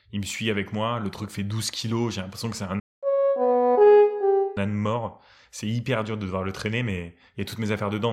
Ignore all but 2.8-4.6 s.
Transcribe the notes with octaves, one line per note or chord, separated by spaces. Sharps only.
C#5
B3
G#4
G4